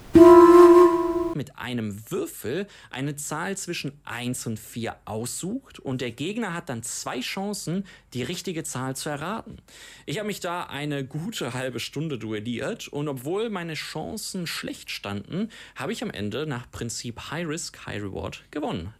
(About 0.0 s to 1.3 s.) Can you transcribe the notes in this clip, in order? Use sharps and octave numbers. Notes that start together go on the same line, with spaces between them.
E4 F4